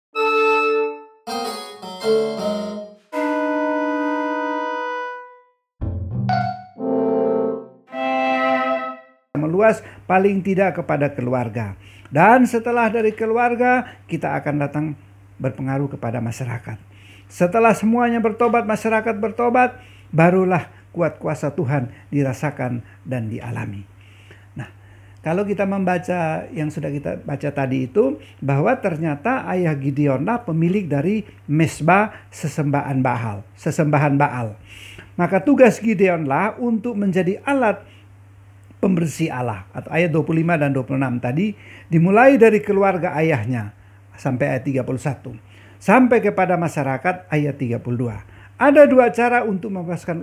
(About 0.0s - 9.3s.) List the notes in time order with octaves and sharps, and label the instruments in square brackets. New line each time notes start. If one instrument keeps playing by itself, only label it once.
[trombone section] D4 A4 [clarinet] E6
[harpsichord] A#3 B3 C5 G5 D#6
F#4 G#4 B4 C#5 F#5 G#5
F#3
D3 A3 C#4 C5 C6
F#2 F#3 G#3
[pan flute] D4 [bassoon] D#4 [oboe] B4
[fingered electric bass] G#1 F2 A2
G#2 B2 G3
[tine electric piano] F5 F#5
[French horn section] C3 F#3 A3 A#3 C4
[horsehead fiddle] C4 E5